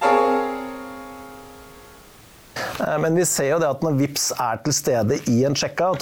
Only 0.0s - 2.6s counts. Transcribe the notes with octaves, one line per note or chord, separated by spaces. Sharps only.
C4 G#4 A#4 C#5 F5 A5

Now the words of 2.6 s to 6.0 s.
eh, men vi ser jo det at når VIPS er til stede i en checkout,